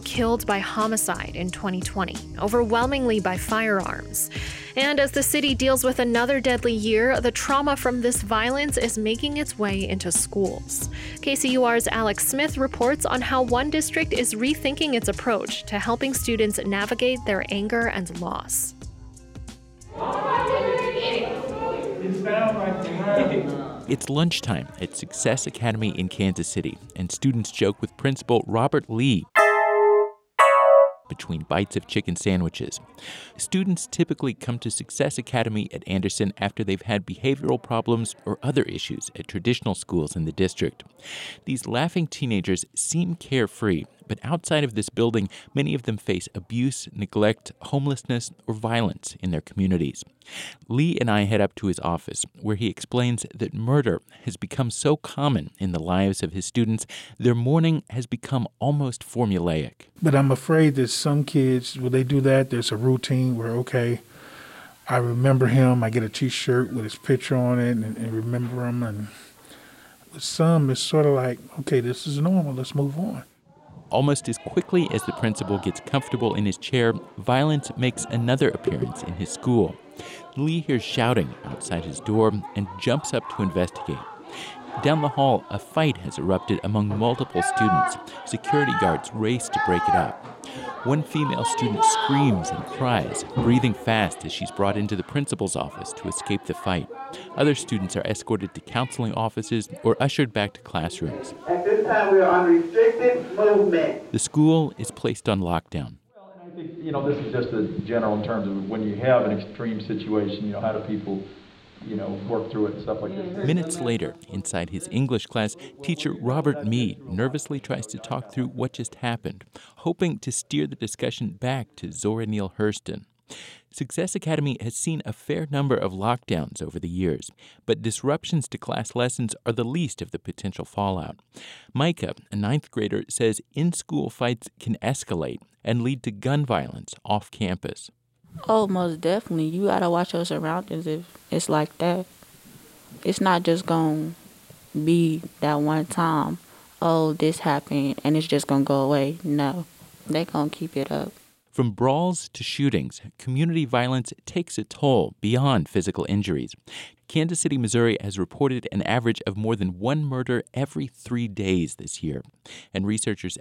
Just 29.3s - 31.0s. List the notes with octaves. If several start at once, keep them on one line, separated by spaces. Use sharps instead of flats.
G#4 D#5 E5 A5 C6
C#5 D#5 E5 F#5 A5 B5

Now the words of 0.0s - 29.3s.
killed by homicide in 2020, overwhelmingly by firearms. And as the city deals with another deadly year, the trauma from this violence is making its way into schools. KCUR's Alex Smith reports on how one district is rethinking its approach to helping students navigate their anger and loss. It's lunchtime at Success Academy in Kansas City, and students joke with Principal Robert Lee